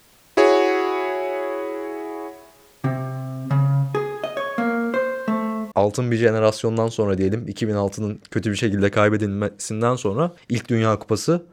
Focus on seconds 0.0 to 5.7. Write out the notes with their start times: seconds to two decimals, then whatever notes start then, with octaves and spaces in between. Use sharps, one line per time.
0.37 E4 F#4 G#4 C#5
2.84 C3
3.51 C#3
3.95 G#4
4.24 D#5
4.37 C#5
4.58 A#3
4.94 C5
5.28 A3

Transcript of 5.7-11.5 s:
altın bir jenerasyondan sonra diyelim 2006'nın kötü bir şekilde kaybedilmesinden sonra ilk Dünya Kupası